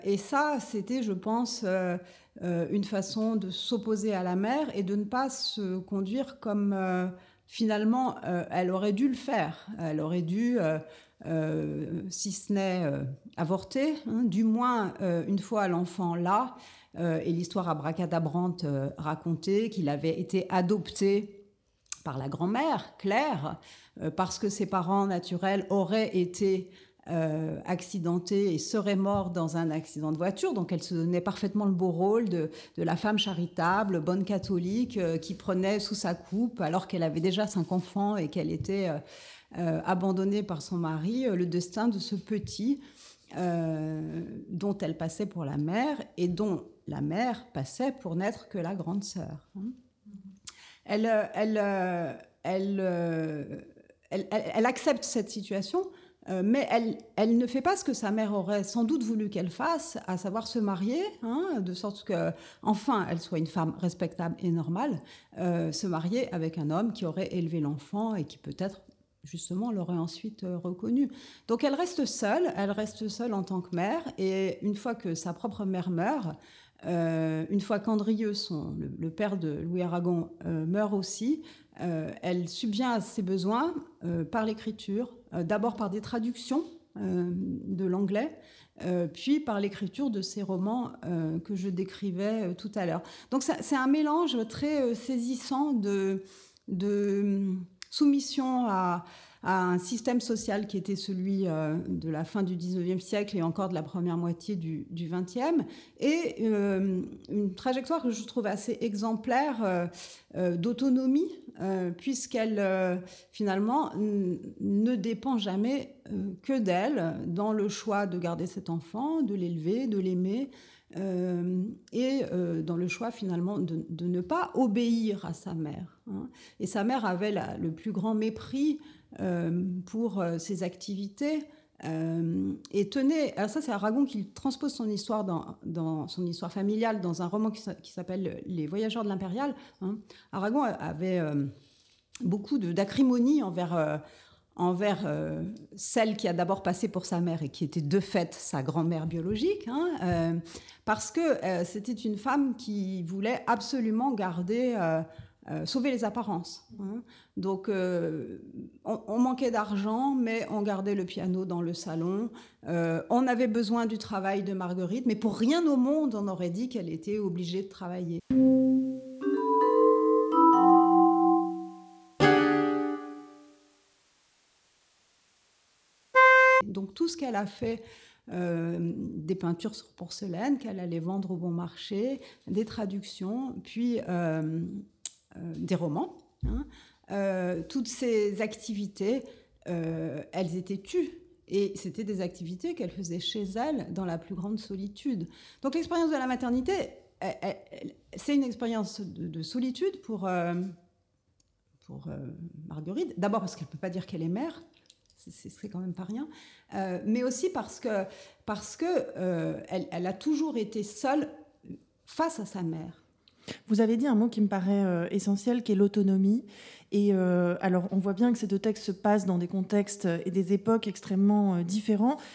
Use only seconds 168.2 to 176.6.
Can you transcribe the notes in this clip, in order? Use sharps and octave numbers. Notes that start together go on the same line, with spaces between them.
C4
C#4 D4 G4
A4 B5
D#4 A4 B4 C6
C#4 E4 B5 D#6 E6
F#3 E4 F#5 G5 C6
D4 G4 G#4 F#5
C5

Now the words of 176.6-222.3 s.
Donc, tout ce qu'elle a fait euh, des peintures sur porcelaine qu'elle allait vendre au bon marché, des traductions, puis euh, euh, des romans. Hein. toutes ces activités, elles étaient tues. Et c'était des activités qu'elle faisait chez elle dans la plus grande solitude. Donc l'expérience de la maternité, c'est une expérience de, solitude pour, pour Marguerite. D'abord parce qu'elle ne peut pas dire qu'elle est mère, ce serait quand même pas rien, euh, mais aussi parce que parce que euh, elle, a toujours été seule face à sa mère. Vous avez dit un mot qui me paraît euh, essentiel, qui est l'autonomie. Et euh, alors, on voit bien que ces deux textes se passent dans des contextes et des époques extrêmement euh, différents.